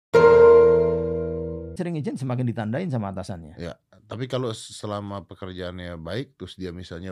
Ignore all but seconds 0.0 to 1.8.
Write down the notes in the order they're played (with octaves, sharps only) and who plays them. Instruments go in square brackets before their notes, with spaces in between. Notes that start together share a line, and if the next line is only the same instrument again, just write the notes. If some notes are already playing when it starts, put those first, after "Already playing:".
[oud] E2 A#4 C5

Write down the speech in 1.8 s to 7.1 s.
sering izin semakin ditandain sama atasannya. Ya, tapi kalau selama pekerjaannya baik, terus dia misalnya